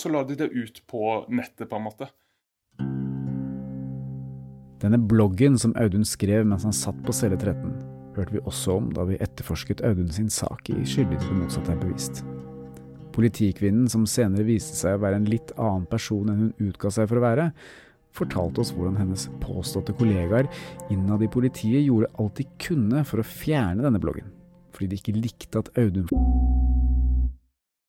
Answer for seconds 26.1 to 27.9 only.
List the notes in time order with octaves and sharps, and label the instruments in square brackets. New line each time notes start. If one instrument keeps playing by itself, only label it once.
[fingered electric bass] B1 B3 C4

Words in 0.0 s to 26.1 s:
så la de det ut på nettet, på en måte. Denne bloggen som Audun skrev mens han satt på celle 13, hørte vi også om da vi etterforsket Audun sin sak i Skyldig til det motsatte er bevist. Politikvinnen, som senere viste seg å være en litt annen person enn hun utga seg for å være, fortalte oss hvordan hennes påståtte kollegaer innad i politiet gjorde alt de kunne for å fjerne denne bloggen fordi de ikke likte at Audun